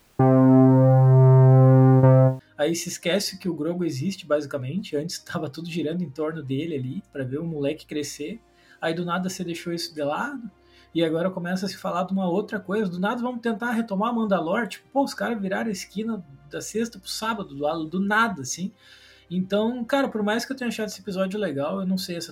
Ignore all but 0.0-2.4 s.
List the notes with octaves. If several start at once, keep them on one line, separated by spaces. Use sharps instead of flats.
C3
C3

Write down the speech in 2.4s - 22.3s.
aí se esquece que o Grogu existe, basicamente, antes estava tudo girando em torno dele ali, para ver o moleque crescer, aí do nada você deixou isso de lado, e agora começa a se falar de uma outra coisa, do nada vamos tentar retomar Mandalor, tipo, pô, os caras viraram a esquina da sexta pro sábado, do, do nada, assim, então, cara, por mais que eu tenha achado esse episódio legal, eu não sei, essa